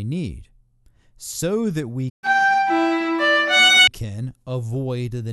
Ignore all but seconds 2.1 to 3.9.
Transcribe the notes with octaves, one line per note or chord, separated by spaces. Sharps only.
G5
E4
D5
F#5